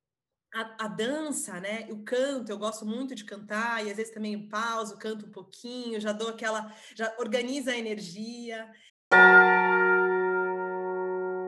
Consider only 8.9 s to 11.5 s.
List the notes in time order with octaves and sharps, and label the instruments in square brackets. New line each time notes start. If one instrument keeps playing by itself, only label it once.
[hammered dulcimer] F#3 A#4 A5